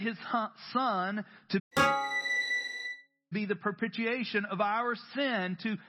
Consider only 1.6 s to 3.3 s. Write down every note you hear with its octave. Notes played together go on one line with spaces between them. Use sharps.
C#4 G#4 C#5 B6